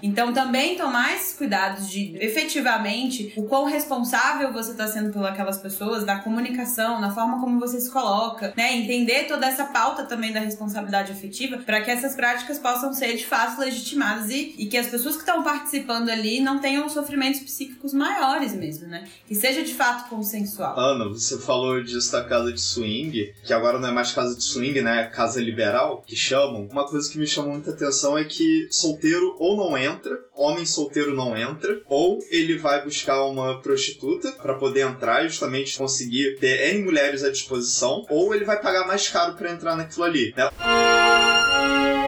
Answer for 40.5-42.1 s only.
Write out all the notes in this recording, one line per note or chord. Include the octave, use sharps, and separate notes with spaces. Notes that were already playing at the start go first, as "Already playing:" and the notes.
A#3 F4 G#4 F6
C#4 G#4